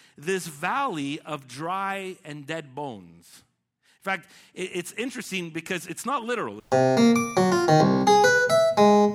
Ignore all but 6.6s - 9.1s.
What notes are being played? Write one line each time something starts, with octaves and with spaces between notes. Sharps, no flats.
C3
A#3
D6
F#3
F4
D#3
C2
G#4
B4
E5
G#3